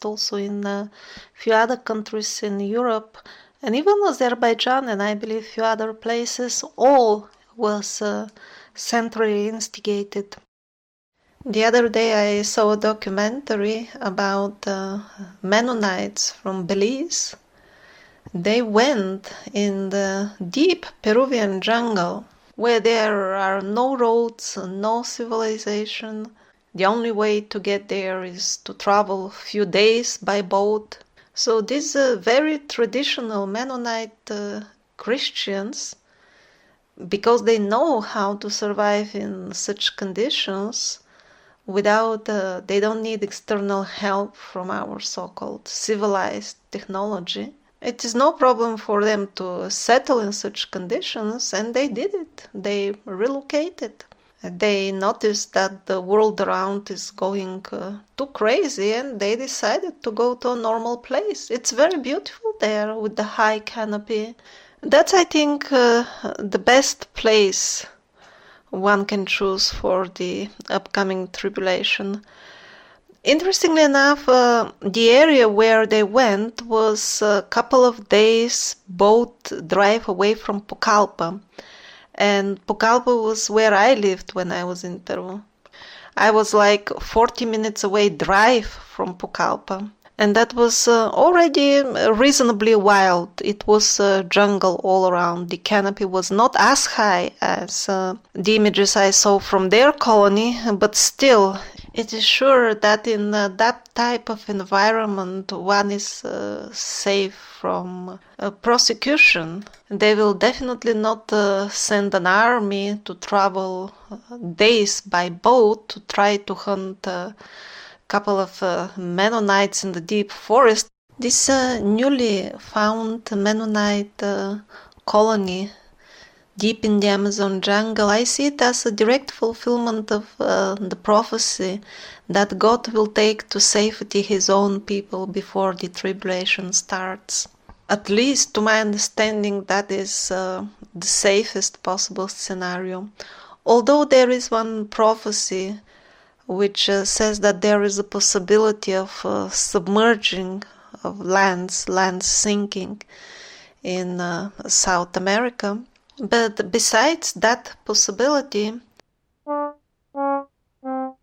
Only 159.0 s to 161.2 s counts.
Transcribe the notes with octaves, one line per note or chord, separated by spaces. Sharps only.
D4
C#4
C4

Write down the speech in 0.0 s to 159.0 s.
also in a few other countries in Europe And even Azerbaijan and I believe few other places, all was uh, centrally instigated. The other day I saw a documentary about uh, Mennonites from Belize. They went in the deep Peruvian jungle where there are no roads, no civilization. The only way to get there is to travel a few days by boat. So these uh, very traditional Mennonite uh, Christians, because they know how to survive in such conditions, without uh, they don't need external help from our so-called civilized technology. It is no problem for them to settle in such conditions and they did it. They relocated they noticed that the world around is going uh, too crazy and they decided to go to a normal place it's very beautiful there with the high canopy that's i think uh, the best place one can choose for the upcoming tribulation. Interestingly enough, uh, the area where they went was a couple of days boat drive away from Pucallpa. And Pucallpa was where I lived when I was in Peru. I was like 40 minutes away drive from Pucallpa and that was uh, already reasonably wild. It was uh, jungle all around. The canopy was not as high as uh, the images I saw from their colony, but still, it is sure that in uh, that type of environment one is uh, safe from uh, prosecution. They will definitely not send an army to travel days by boat to try to hunt a couple of uh, Mennonites in the deep forest. This uh, newly found Mennonite uh, colony deep in the Amazon jungle, I see it as a direct fulfillment of uh, the prophecy that God will take to safety his own people before the tribulation starts. At least to my understanding, that is uh, the safest possible scenario. Although there is one prophecy which uh, says that there is a possibility of uh, submerging of lands, lands sinking in uh, South America. But besides that possibility,